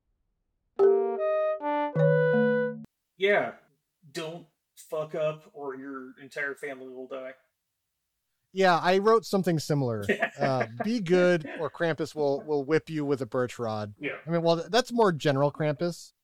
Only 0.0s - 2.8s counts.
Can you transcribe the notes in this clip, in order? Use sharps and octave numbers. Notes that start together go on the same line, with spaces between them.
A#3 G4 A4
D#5
D4
D#3 B4 C#5
A3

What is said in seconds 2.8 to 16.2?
yeah, don't fuck up, or your entire family will die. Yeah, I wrote something similar. Uh, be good, or Krampus will will whip you with a birch rod. Yeah. I mean, well, that's more general Krampus.